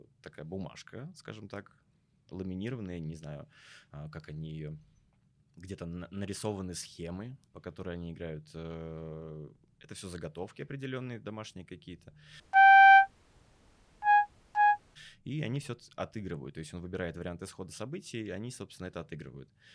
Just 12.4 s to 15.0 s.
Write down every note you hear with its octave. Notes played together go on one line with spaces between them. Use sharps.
G5
G#5
G#5